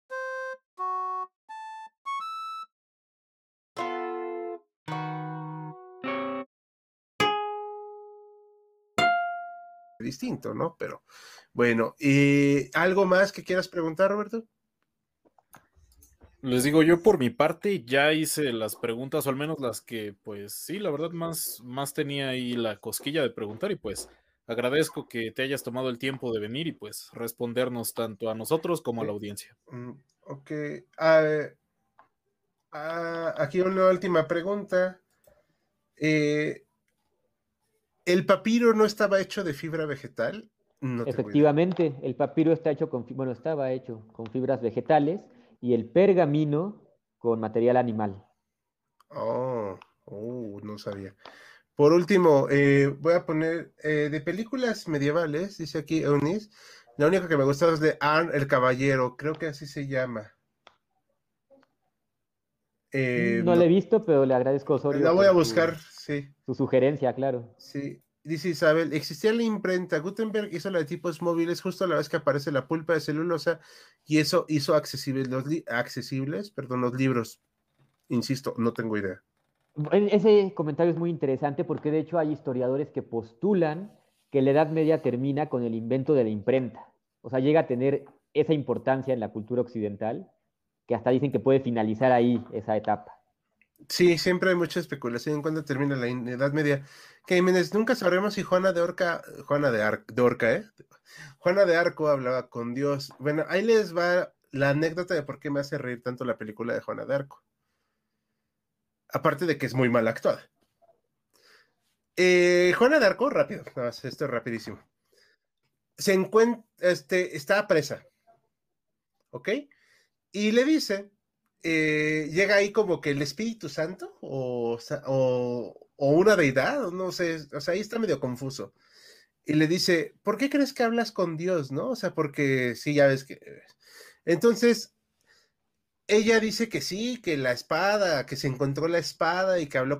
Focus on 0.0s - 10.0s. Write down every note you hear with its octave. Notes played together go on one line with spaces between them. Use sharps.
C5
F#4
A5
C#6
E6
B3 F4 A4
D#3 F#4 B4
C4 G4 C#5
G#4
F5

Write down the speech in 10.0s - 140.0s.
distinto, ¿no? Pero bueno, ¿y algo más que quieras preguntar, Roberto? Les digo, yo por mi parte ya hice las preguntas, o al menos las que, pues sí, la verdad más, más tenía ahí la cosquilla de preguntar y pues agradezco que te hayas tomado el tiempo de venir y pues respondernos tanto a nosotros como a la audiencia. Mm, ok, aquí una última pregunta. Eh, ¿El papiro no estaba hecho de fibra vegetal? Efectivamente, el papiro está hecho con, bueno, estaba hecho con fibras vegetales y el pergamino con material animal. Oh, oh no sabía. Por último, eh, voy a poner eh, de películas medievales, dice aquí Eunice, la única que me gusta es de Arn el Caballero, creo que así se llama. Eh, no, la he visto, pero le agradezco Osorio. La voy a buscar, sí. Su sugerencia, claro. Sí, Dice Isabel, existía la imprenta. Gutenberg hizo la de tipos móviles justo a la vez que aparece la pulpa de celulosa y eso hizo accesibles los, accesibles, perdón, los libros. Insisto, no tengo idea. Ese comentario es muy interesante porque de hecho hay historiadores que postulan que la Edad Media termina con el invento de la imprenta. O sea, llega a tener esa importancia en la cultura occidental que hasta dicen que puede finalizar ahí esa etapa. Sí, siempre hay mucha especulación en cuándo termina la Edad Media. Que nunca sabremos si Juana de Orca, Juana de, Ar de Orca, ¿eh? Juana de Arco hablaba con Dios. Bueno, ahí les va la anécdota de por qué me hace reír tanto la película de Juana de Arco. Aparte de que es muy mal actuada. Eh, Juana de Arco, rápido, más, esto es rapidísimo. Se encuentra, este, está presa. ¿Ok? Y le dice eh, llega ahí como que el Espíritu Santo o, una deidad, no sé, o sea, ahí está medio confuso. Y le dice, ¿por qué crees que hablas con Dios, no? O sea, porque sí, ya ves que... Entonces, ella dice que sí, que la espada, que se encontró la espada y que habló